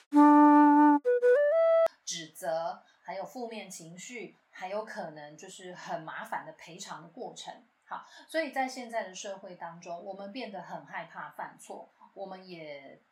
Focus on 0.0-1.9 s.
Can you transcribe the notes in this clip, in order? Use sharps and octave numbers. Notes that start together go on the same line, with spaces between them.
D4
B4
B4
D5
E5